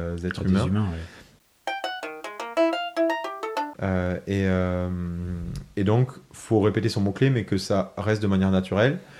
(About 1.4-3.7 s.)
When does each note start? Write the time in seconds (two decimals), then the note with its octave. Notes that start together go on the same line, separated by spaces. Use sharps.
1.67 G5
1.84 F#5
2.03 D#3
2.24 G#3
2.40 A#3
2.57 E4
2.73 F5
2.96 E4
3.10 A#5
3.24 G4
3.43 A4
3.57 D4